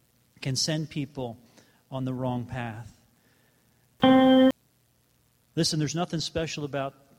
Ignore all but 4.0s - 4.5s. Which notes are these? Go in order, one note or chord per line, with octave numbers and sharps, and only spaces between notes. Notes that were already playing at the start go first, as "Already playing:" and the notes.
C4